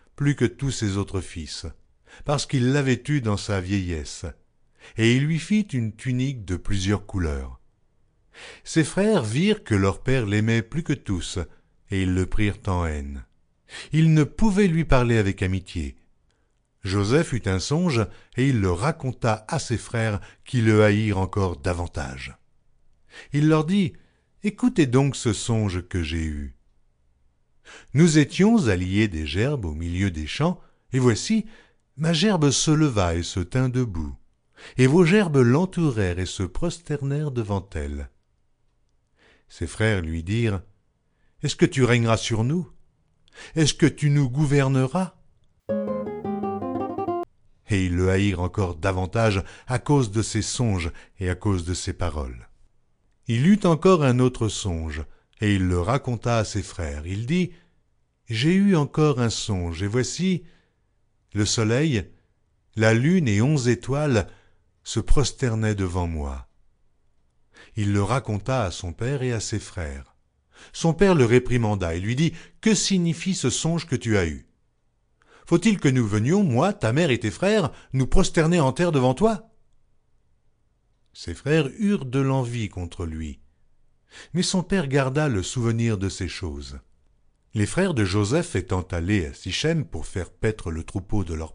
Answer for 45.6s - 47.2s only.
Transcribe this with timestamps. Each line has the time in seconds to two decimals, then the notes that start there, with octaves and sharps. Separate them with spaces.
45.69 G#3 C#5
45.87 D#2 C5
46.06 D#2 G#4
46.24 G#3 G4
46.43 G2 G4
46.62 C4 F4
46.75 F4
46.80 D#4 G4
46.89 F4
46.98 G4
47.08 F4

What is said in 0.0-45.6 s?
plus que tous ses autres fils, parce qu'il l'avait eu dans sa vieillesse, et il lui fit une tunique de plusieurs couleurs. Ses frères virent que leur père l'aimait plus que tous, et ils le prirent en haine. Ils ne pouvaient lui parler avec amitié. Joseph eut un songe, et il le raconta à ses frères qui le haïrent encore davantage. Il leur dit, Écoutez donc ce songe que j'ai eu. Nous étions alliés des gerbes au milieu des champs, et voici, ma gerbe se leva et se tint debout, et vos gerbes l'entourèrent et se prosternèrent devant elle. Ses frères lui dirent, Est-ce que tu régneras sur nous? Est-ce que tu nous gouverneras?